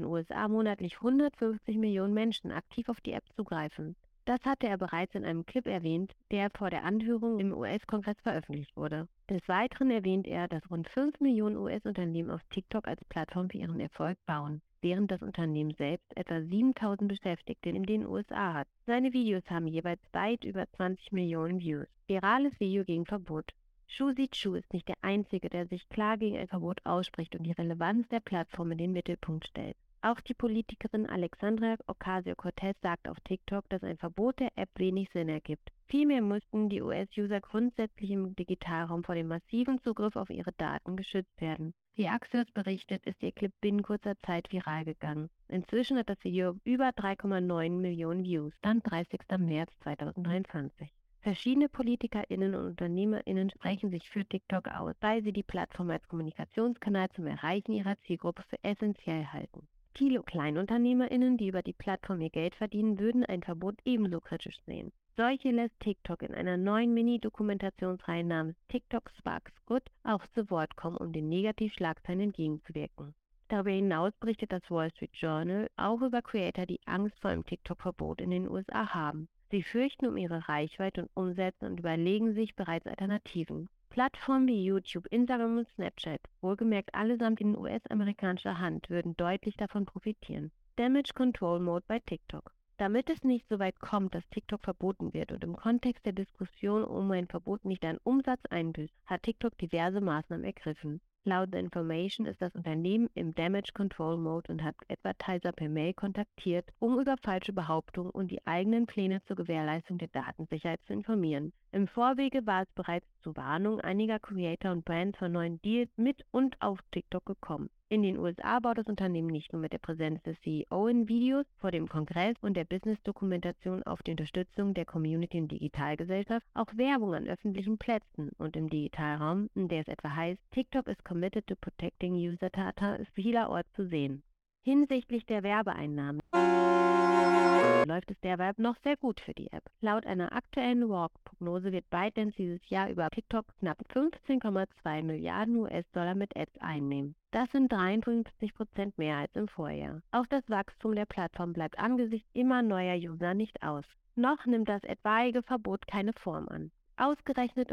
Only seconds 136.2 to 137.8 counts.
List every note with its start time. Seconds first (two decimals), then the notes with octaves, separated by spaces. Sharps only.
136.33 F#3 C#4 F4
137.59 B2 A#3 F4 G#4 C#5